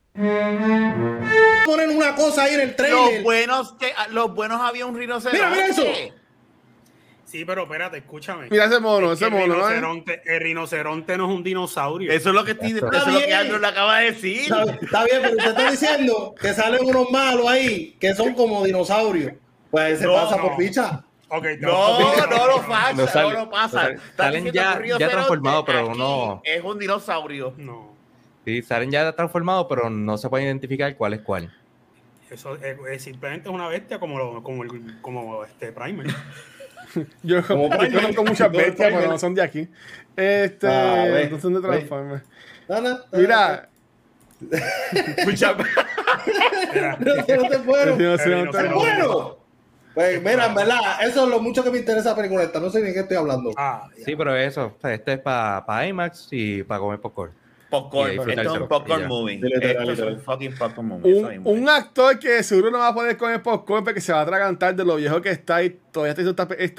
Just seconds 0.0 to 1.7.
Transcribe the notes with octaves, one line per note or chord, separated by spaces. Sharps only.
G#3
A3
A#2
A4